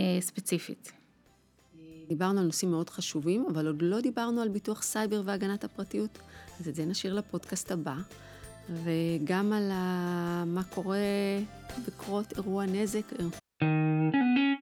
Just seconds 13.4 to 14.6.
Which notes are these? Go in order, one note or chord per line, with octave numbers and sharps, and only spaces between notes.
D#3
C#4
B3
C#4